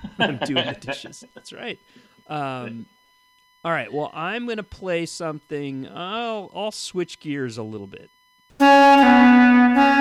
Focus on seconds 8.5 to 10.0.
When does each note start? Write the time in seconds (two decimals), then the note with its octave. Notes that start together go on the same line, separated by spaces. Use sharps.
8.60 C#4
8.98 C#4
9.03 B3
9.74 C#4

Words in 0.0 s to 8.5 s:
I'm doing the dishes. That's right. Um, all right. Well, I'm going to play something. I'll I'll switch gears a little bit.